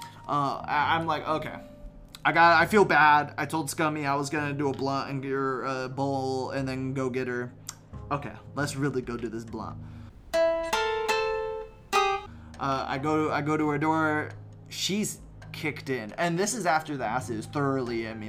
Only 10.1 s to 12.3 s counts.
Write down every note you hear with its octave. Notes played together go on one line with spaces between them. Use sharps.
E4
A4 A#4 A5 C6
A4 C5 A5
G4 G#4 D#6